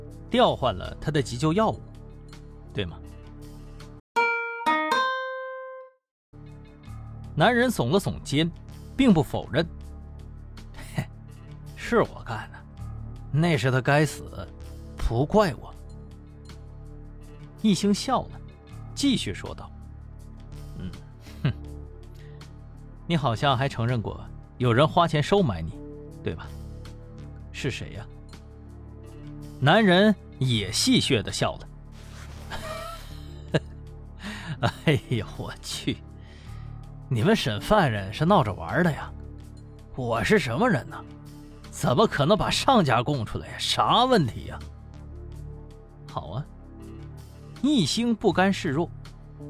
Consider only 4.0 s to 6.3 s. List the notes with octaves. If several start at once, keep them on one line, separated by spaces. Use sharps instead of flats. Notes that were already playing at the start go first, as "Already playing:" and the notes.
A#4
D#4
C5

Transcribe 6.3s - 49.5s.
男人耸了耸肩，并不否认。嘿，是我干的，那是他该死，不怪我。一星笑了，继续说道。你好像还承认过有人花钱收买你，对吧？是谁呀？男人也戏谑的笑了。哎呦我去！你们审犯人是闹着玩的呀？我是什么人呢？怎么可能把上家供出来呀？啥问题呀？好啊，一星不甘示弱。